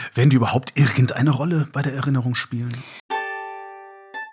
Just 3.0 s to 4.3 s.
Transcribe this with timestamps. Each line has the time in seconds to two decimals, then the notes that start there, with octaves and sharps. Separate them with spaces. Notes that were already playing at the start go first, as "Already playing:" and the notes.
3.10 G4 A4 D5 A5
4.14 A5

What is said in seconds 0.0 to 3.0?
werden die überhaupt irgendeine Rolle bei der Erinnerung spielen?